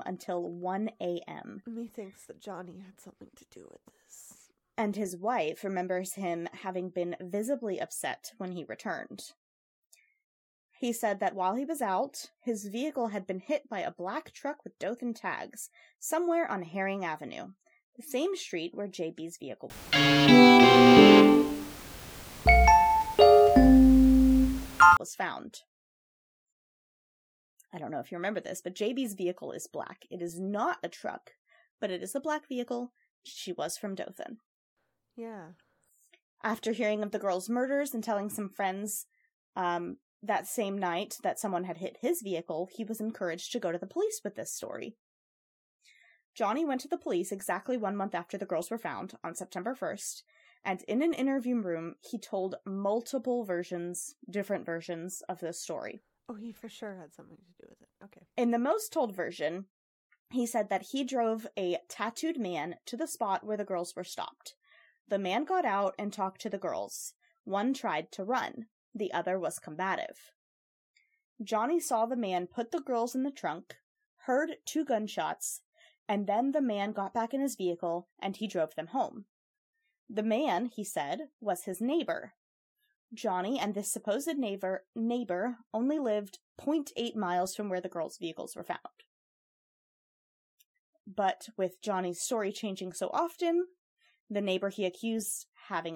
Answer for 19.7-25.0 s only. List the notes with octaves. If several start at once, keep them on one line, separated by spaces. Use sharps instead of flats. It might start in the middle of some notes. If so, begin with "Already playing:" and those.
D3 C#5 F5
B3 E4 G4
B2 E4 C5
G#3 D4 A4
B1 F5 C#7
A5
G#4 D5 F5
G#1 C4
A5 C6 D#6 F6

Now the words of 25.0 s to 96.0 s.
was found. I don't know if you remember this, but JB's vehicle is black. It is not a truck, but it is a black vehicle. She was from Dothan. Yeah. After hearing of the girls' murders and telling some friends um, that same night that someone had hit his vehicle, he was encouraged to go to the police with this story. Johnny went to the police exactly one month after the girls were found, on September 1st, and in an interview room, he told multiple versions, different versions of this story. Oh, he for sure had something to do with it. Okay. In the most told version, he said that he drove a tattooed man to the spot where the girls were stopped. The man got out and talked to the girls. One tried to run, the other was combative. Johnny saw the man put the girls in the trunk, heard two gunshots, and then the man got back in his vehicle and he drove them home. The man, he said, was his neighbor. Johnny and this supposed neighbor neighbor only lived 0.8 miles from where the girls' vehicles were found. But with Johnny's story changing so often, the neighbor he accused having